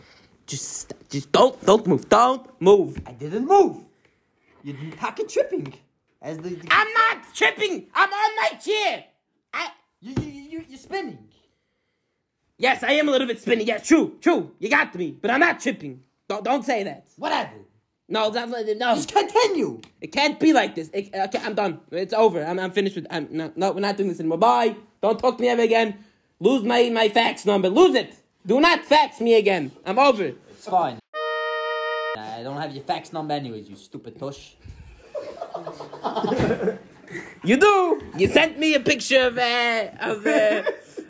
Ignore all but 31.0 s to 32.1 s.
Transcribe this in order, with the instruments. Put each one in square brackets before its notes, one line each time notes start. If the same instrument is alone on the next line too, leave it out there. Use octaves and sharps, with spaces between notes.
[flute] A#4 [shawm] D#5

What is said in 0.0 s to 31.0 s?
Just, just don't, don't move. Don't move. I didn't move. You're fucking tripping. As the, the I'm not tripping. I'm on my chair. I, you, you, you, you're spinning. yes, I am a little bit spinny. Yes, true, true. You got me, but I'm not tripping. Don't, don't say that. Whatever. No, that's not, no. Just continue. It can't be like this. It, okay, I'm done. It's over. I'm, I'm finished with. I'm no, no, we're not doing this anymore. Bye. Don't talk to me ever again. Lose my my fax number. Lose it. Do not fax me again. I'm over. It's fine.